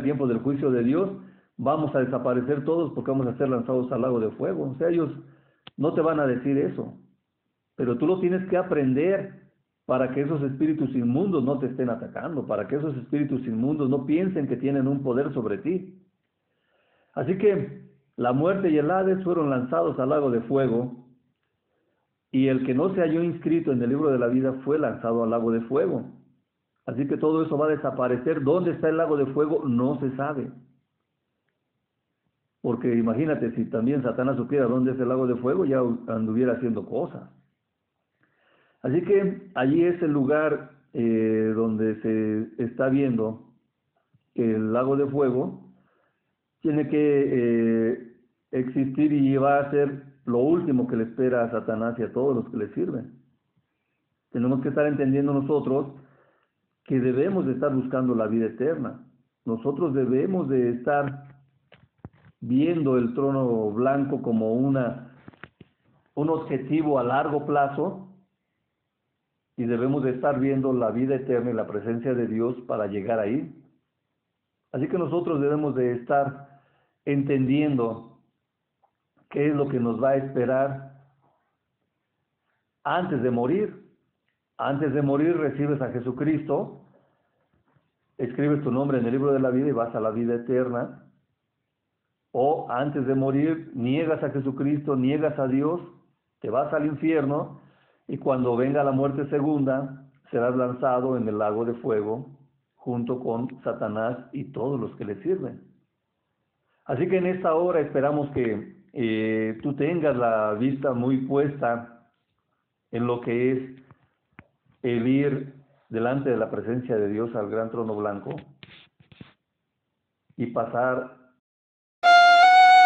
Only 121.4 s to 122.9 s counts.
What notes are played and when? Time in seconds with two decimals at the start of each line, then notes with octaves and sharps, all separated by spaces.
122.05 F5
122.43 F#5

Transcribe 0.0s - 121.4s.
tiempo del juicio de Dios, vamos a desaparecer todos porque vamos a ser lanzados al lago de fuego. O sea, ellos no te van a decir eso, pero tú lo tienes que aprender para que esos espíritus inmundos no te estén atacando, para que esos espíritus inmundos no piensen que tienen un poder sobre ti. Así que la muerte y el Hades fueron lanzados al lago de fuego, y el que no se halló inscrito en el libro de la vida fue lanzado al lago de fuego. Así que todo eso va a desaparecer. ¿Dónde está el lago de fuego? No se sabe. Porque imagínate, si también Satanás supiera dónde es el lago de fuego, ya anduviera haciendo cosas. Así que allí es el lugar eh, donde se está viendo que el lago de fuego tiene que eh, existir y va a ser lo último que le espera a Satanás y a todos los que le sirven. Tenemos que estar entendiendo nosotros que debemos de estar buscando la vida eterna. Nosotros debemos de estar viendo el trono blanco como una, un objetivo a largo plazo y debemos de estar viendo la vida eterna y la presencia de Dios para llegar ahí. Así que nosotros debemos de estar entendiendo qué es lo que nos va a esperar antes de morir. Antes de morir recibes a Jesucristo, escribes tu nombre en el libro de la vida y vas a la vida eterna. O antes de morir niegas a Jesucristo, niegas a Dios, te vas al infierno y cuando venga la muerte segunda serás lanzado en el lago de fuego junto con Satanás y todos los que le sirven. Así que en esta hora esperamos que eh, tú tengas la vista muy puesta en lo que es el ir delante de la presencia de Dios al gran trono blanco y pasar